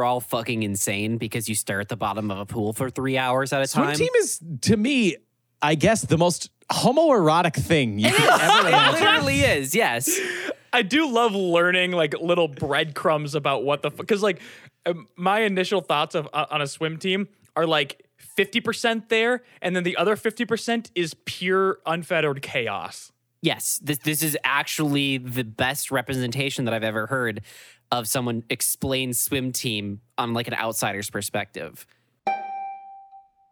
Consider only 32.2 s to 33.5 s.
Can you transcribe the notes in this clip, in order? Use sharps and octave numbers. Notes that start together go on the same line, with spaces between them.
G5